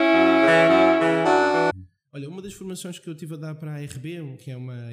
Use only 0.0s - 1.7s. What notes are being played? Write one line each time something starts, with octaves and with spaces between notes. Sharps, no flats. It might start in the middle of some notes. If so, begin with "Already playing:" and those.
Already playing: C#4 E4
F#2
C#3 E3
F#2
C#3 E3
F#2 D4 F#4
E3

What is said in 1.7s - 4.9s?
Olha, uma das formações que eu tive a dar para a RB, que é uma